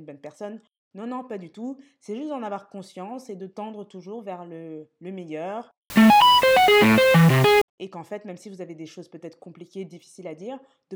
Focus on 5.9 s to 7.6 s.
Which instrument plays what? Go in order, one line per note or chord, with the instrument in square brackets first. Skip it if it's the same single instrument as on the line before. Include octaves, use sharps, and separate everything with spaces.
[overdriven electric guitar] A3
G#5
B5
C5
F#5
G#4
A2
C5
E3
C3
G#4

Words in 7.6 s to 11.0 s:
Et qu'en fait, même si vous avez des choses peut-être compliquées, difficiles à dire, de